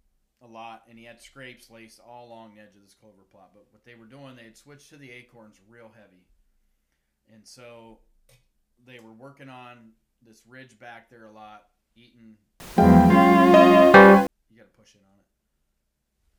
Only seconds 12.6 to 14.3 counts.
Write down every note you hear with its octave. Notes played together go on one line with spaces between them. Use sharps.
E2 F3 F#3 G#3 F5 G5
C#4 F4
D#5
G3 B4 C5 G5 G#5 C#6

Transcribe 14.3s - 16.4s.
You got to push it on it.